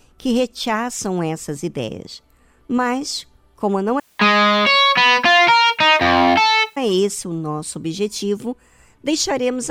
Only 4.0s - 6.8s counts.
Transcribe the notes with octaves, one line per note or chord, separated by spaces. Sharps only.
G#3
C#5
B3
F4
A#4
D#4
F2
A4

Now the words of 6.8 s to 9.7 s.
é esse o nosso objetivo, deixaremos